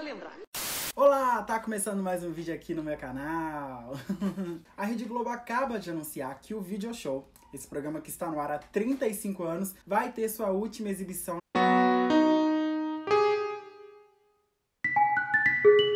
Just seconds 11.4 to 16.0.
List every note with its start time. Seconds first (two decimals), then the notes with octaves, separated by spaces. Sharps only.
11.55 F#3 B3 F#4
12.10 D#4
13.07 G4 G#4
14.84 B6
14.96 G#5
15.17 F#6
15.34 A6
15.46 B6
15.65 G#4
15.79 F#7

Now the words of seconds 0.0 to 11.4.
lembrar. Olá, tá começando mais um vídeo aqui no meu canal. a Rede Globo acaba de anunciar que o Video Show, esse programa que está no ar há 35 anos, vai ter sua última exibição